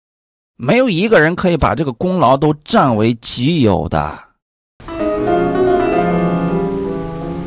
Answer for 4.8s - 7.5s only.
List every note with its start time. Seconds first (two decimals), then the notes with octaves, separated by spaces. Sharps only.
4.88 E4
4.99 G#3 D#4
5.18 B2
5.27 F3 F4
5.37 C#4
5.55 B2 F#4
5.67 F4
5.74 G#3
5.80 E4
5.92 B2 F3 F4
6.11 E3
6.29 C#3
6.48 G3
6.66 C#3
6.84 E3
7.03 C#3
7.21 F3